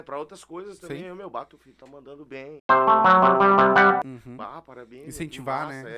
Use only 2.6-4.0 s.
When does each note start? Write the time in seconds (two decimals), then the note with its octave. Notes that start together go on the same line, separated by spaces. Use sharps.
2.69 C3 C5
2.87 A3
3.04 F#3
3.22 C3
3.40 G3
3.58 C3
3.76 G3 F#5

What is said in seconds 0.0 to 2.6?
Pra outras coisas também. Sim. Meu, bato, filho, tá mandando bem.